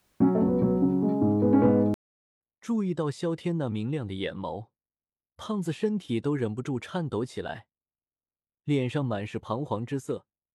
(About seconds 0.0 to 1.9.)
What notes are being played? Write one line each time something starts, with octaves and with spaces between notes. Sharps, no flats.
F#3 C#4
A3
C#2
B3
F#3
C#3
G#3
G#2
G#3 B3
C#4
G#2 B3